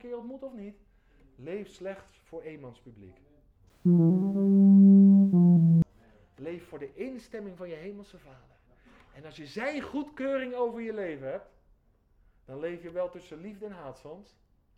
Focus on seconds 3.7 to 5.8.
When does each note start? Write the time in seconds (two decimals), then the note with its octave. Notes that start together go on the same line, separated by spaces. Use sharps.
3.85 F3
3.98 E3
4.10 F#3
4.22 G3
4.35 G3
5.33 F3
5.57 E3